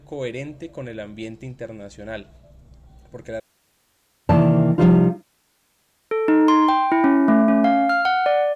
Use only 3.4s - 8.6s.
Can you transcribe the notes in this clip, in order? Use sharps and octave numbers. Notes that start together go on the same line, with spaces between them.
C3 D#3 E3 A#3 D5 A5
C3 E3 F3 G3 D#4 F4
A4
D#4
C6
G5
E4
C#4
A3
C#4
F5
F6
F#5
D5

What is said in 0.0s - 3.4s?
coherente con el ambiente internacional, porque la